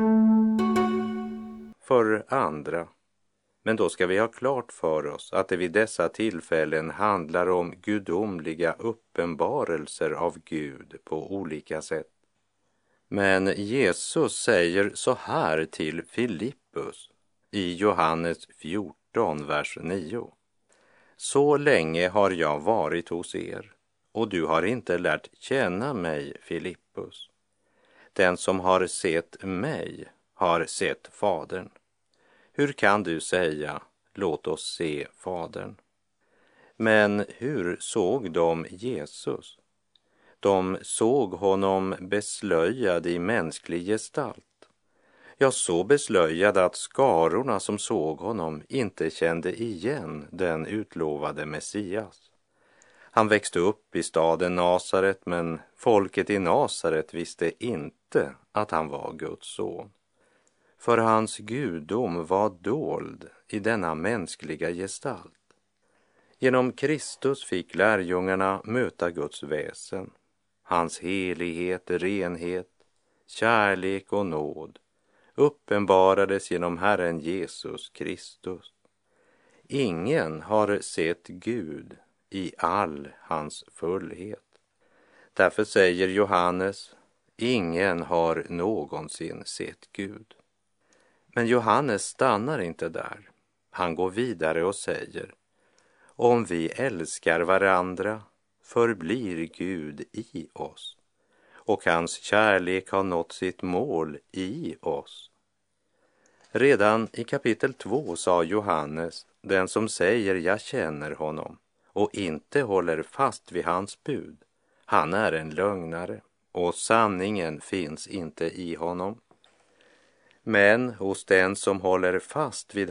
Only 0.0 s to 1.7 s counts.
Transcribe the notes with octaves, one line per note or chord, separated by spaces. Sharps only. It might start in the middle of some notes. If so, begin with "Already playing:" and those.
Already playing: A3
F#4
F#4